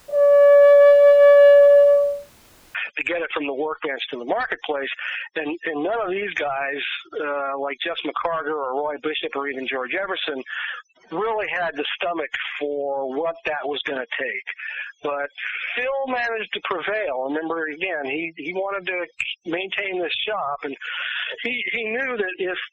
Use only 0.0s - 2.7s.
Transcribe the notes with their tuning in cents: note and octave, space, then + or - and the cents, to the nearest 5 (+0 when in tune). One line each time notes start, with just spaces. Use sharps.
D5 -45